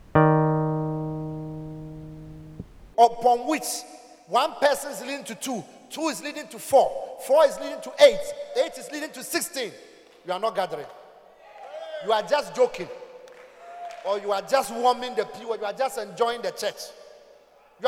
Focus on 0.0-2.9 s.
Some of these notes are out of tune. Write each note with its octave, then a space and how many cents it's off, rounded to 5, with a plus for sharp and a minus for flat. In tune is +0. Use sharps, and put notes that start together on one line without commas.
D#3 +0 D5 +0